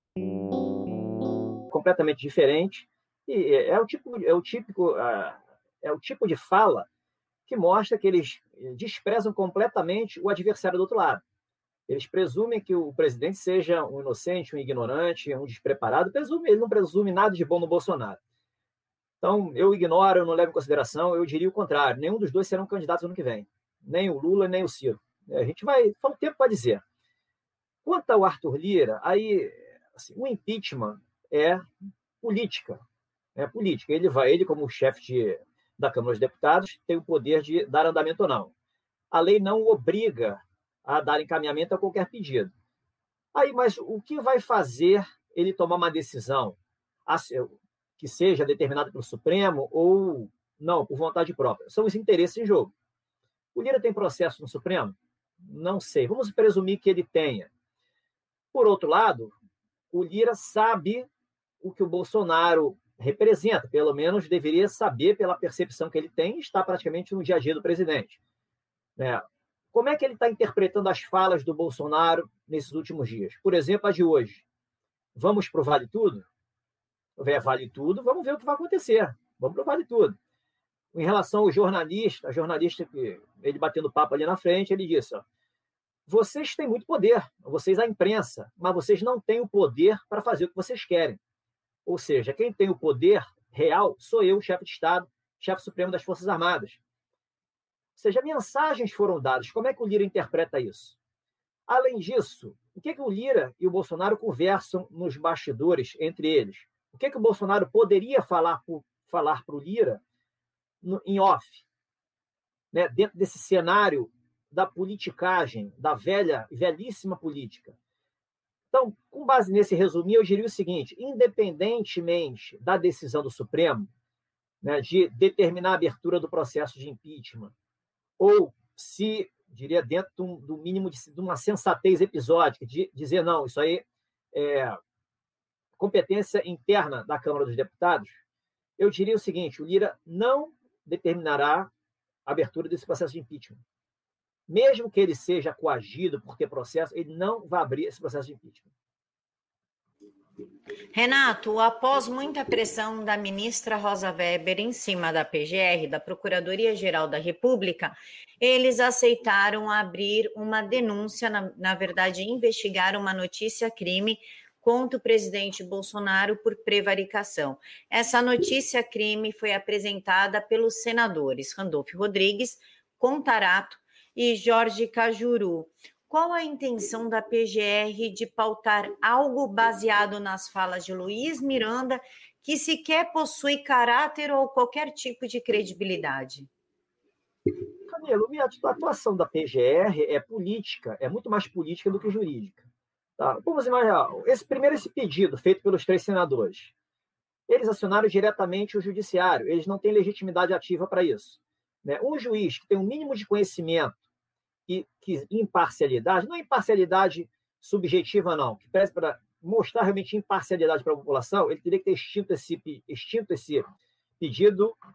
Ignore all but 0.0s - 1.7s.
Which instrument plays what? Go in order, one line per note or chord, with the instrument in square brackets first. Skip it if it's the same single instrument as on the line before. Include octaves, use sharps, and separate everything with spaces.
[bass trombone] G2 [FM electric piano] F#3
[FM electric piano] C4 F#4
[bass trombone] A2 [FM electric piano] F#3
[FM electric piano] C4 F#4